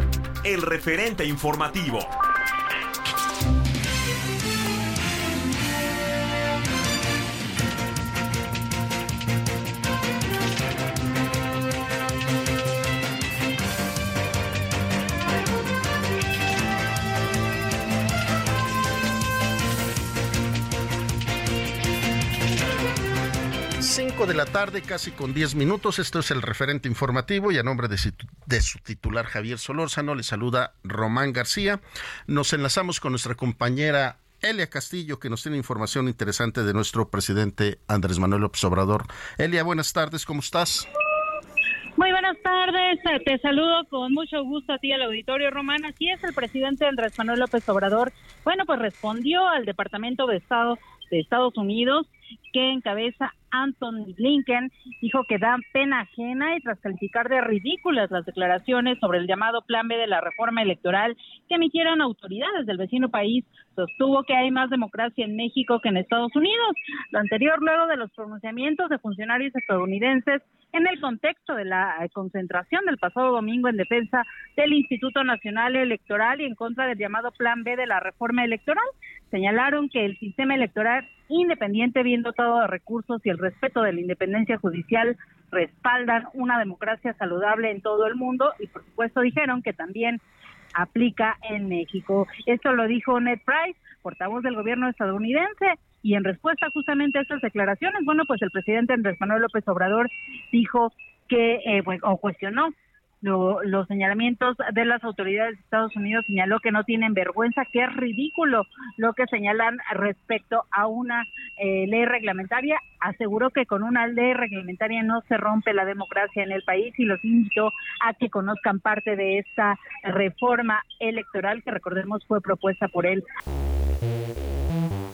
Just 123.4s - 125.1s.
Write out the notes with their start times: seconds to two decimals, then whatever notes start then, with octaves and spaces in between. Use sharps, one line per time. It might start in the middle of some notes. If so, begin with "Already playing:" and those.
123.47 C#2
124.02 A#2
124.36 C#2
124.70 E3
124.91 G2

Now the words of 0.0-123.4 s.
el referente informativo. 5 de la tarde, casi con 10 minutos. Esto es el referente informativo y a nombre de, su titular Javier Solórzano le saluda Román García. Nos enlazamos con nuestra compañera Elia Castillo, que nos tiene información interesante de nuestro presidente Andrés Manuel López Obrador. Elia, buenas tardes, ¿cómo estás? Muy buenas tardes, eh, te saludo con mucho gusto a ti al auditorio Román. Así es, el presidente Andrés Manuel López Obrador, bueno, pues respondió al Departamento de Estado de Estados Unidos que encabeza Anthony Blinken, dijo que da pena ajena y tras calificar de ridículas las declaraciones sobre el llamado Plan B de la reforma electoral que emitieron autoridades del vecino país, sostuvo que hay más democracia en México que en Estados Unidos. Lo anterior luego de los pronunciamientos de funcionarios estadounidenses en el contexto de la concentración del pasado domingo en defensa del Instituto Nacional Electoral y en contra del llamado Plan B de la reforma electoral. Señalaron que el sistema electoral independiente, bien dotado de recursos y el respeto de la independencia judicial respaldan una democracia saludable en todo el mundo y por supuesto dijeron que también aplica en México. Esto lo dijo Ned Price, portavoz del gobierno estadounidense, y en respuesta justamente a estas declaraciones, bueno, pues el presidente Andrés Manuel López Obrador dijo que, eh, o cuestionó los señalamientos de las autoridades de Estados Unidos señaló que no tienen vergüenza, que es ridículo lo que señalan respecto a una eh, ley reglamentaria. Aseguró que con una ley reglamentaria no se rompe la democracia en el país y los invitó a que conozcan parte de esta reforma electoral que recordemos fue propuesta por él